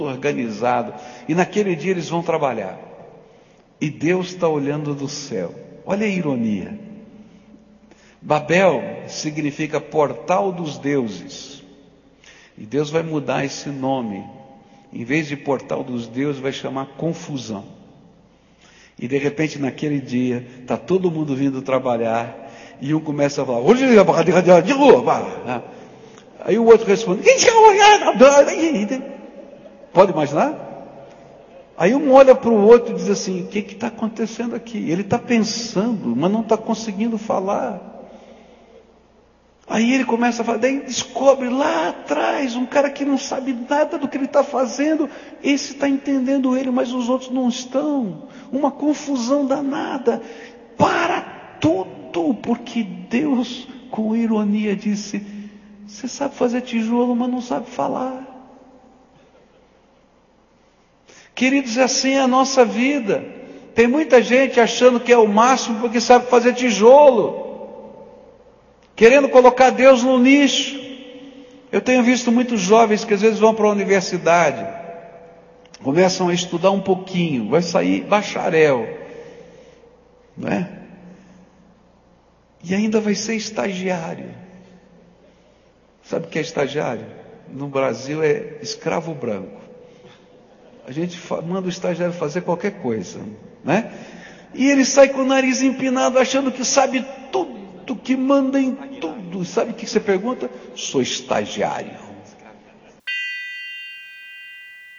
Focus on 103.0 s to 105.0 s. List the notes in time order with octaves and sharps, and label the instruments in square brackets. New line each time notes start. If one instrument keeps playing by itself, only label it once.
[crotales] G6 B6 D#7 F7 G7